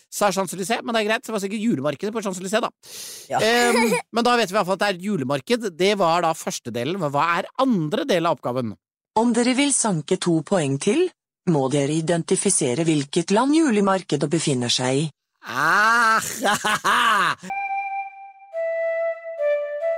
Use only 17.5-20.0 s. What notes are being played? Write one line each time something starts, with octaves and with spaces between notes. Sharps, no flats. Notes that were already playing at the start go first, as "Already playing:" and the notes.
Already playing: G5
E5
D5
E5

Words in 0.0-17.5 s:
sa Champs-Élysées, men det er greit. Det var sikkert julemarkedet på Champs-Élysées, da. Ja. Um, men da vet vi i hvert fall at det er et julemarked. Det var da første delen. Men hva er andre del av oppgaven? Om dere vil sanke to poeng til, må dere identifisere hvilket land julemarkedet befinner seg i. Ah, ah,